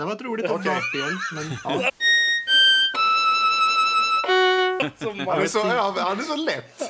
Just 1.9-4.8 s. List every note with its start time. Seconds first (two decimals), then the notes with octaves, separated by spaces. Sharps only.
2.02 A#6
2.48 G6
2.96 E6
4.26 F#4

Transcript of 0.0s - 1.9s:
Det var ett roligt Okej. spel. Men, ja.